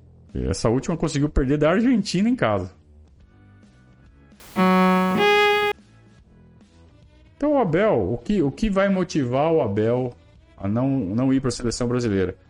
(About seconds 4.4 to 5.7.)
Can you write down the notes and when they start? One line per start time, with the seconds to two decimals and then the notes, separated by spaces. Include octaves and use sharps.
4.57 F#3
5.18 G#4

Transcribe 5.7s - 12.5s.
Então, o Abel, o que, o que vai motivar o Abel a não, não ir para a seleção brasileira?